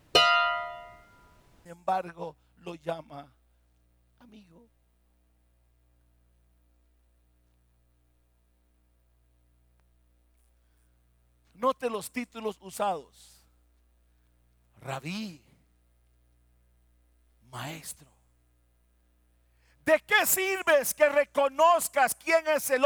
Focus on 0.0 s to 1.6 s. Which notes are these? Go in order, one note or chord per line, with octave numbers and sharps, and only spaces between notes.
D#5 F5 B5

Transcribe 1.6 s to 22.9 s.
embargo lo llama amigo. Note los títulos usados. Rabí, maestro. ¿De qué sirves que reconozcas quién es el